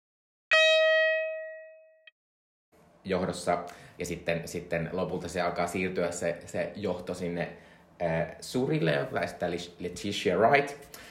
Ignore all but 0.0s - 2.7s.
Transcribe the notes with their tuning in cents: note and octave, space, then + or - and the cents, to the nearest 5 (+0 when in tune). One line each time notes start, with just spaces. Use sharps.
D#5 +35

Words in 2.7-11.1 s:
johdossa. Ja sitten, sitten lopulta se alkaa siirtyä se, se johto sinne ää, Surille, joka esittää Letitia Wright.